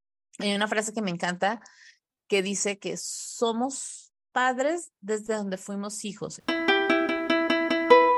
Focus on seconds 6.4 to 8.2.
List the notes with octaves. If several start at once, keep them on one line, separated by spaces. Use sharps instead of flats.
E4
G4
E4
E4
E4
E4
E4
B4